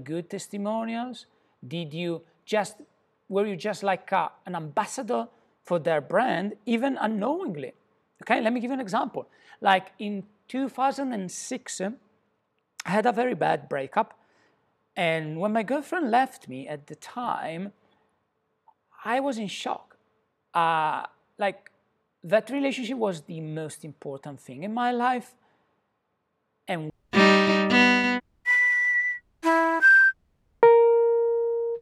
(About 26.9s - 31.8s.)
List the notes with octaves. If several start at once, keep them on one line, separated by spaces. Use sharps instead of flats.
G3 D#4
B3
B6
E4
G6
A#4